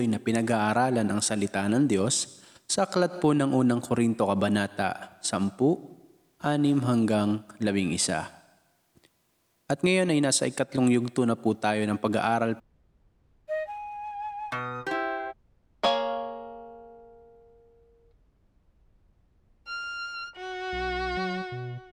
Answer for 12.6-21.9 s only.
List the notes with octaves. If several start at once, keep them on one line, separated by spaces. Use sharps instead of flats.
D#5
G#5
B2 D#6
E4 G4 C5
A#3 G#4 C#5 F5
F6
F#4
B1
F#3
B2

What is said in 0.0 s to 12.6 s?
na pinag-aaralan ang salita ng Diyos sa aklat po ng unang Korinto Kabanata 10, 6 hanggang 11. At ngayon ay nasa ikatlong yugto na po tayo ng pag-aaral